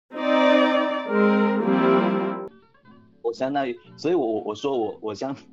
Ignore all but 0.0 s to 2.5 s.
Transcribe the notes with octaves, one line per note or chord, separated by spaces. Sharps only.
C4 D#4 D5
G#3 C4 A#4
F3 G3 A#3 C4 E4